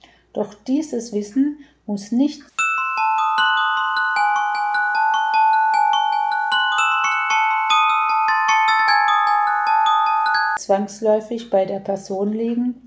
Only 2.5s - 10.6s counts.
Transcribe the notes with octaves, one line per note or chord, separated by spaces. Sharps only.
E6 F#6 E7
C6
A5
D#6
C6 F#6 F#7
D#6
C6
F#6
G#5
C#6
G#5
F#6
A5
C#6
A5
F#6
G#5
C#6
G#5
F#6
C6 F#6 F#7
D#6
E6 E7
C6
C#6 C#7
F#6
A5 C#6 C#7
C6
A5 D#6 D#7
E6
A5
C6 A6
A5 C#6 C#7
E6 A6
A6
G#5 G#6
D#6
G#5
F#6
A5
D#6
A5
F#6
G#6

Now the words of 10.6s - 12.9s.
zwangsläufig bei der Person liegen,